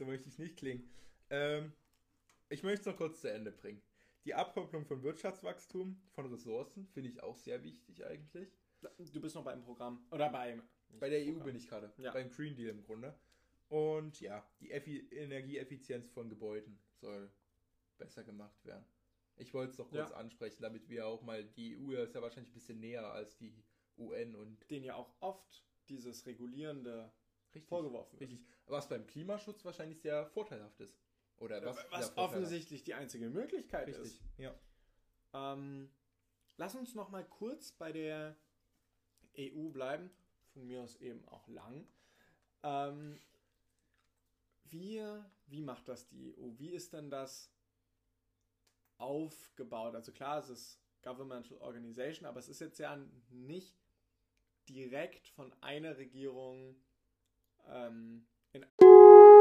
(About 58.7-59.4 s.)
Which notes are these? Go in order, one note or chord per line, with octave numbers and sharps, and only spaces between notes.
F#4 G#4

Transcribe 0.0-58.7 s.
möchte ich nicht klingen. Ähm, ich möchte es noch kurz zu Ende bringen. Die Abkopplung von Wirtschaftswachstum, von Ressourcen, finde ich auch sehr wichtig eigentlich. Du bist noch beim Programm. Oder beim. Bei der EU bin ich gerade. Ja. Beim Green Deal im Grunde. Und ja, die Effi Energieeffizienz von Gebäuden soll besser gemacht werden. Ich wollte es doch kurz Ja. ansprechen, damit wir auch mal, die EU ist ja wahrscheinlich ein bisschen näher als die UN und Den ja auch oft dieses regulierende richtig, vorgeworfen wird. richtig. Was beim Klimaschutz wahrscheinlich sehr vorteilhaft ist. Oder was, Was, sehr vorteilhaft. offensichtlich die einzige Möglichkeit Richtig, ja. ist. Ähm, lass uns noch mal kurz bei der EU bleiben. Von mir aus eben auch lang. Ähm, wie, wie macht das die EU? Wie ist denn das aufgebaut? Also klar, es ist Governmental Organization, aber es ist jetzt ja nicht direkt von einer Regierung ähm, in